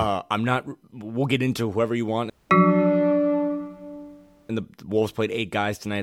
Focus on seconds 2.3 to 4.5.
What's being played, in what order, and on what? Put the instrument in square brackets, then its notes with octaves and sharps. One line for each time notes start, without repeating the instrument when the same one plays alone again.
[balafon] F3 F#3 F#4 [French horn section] D4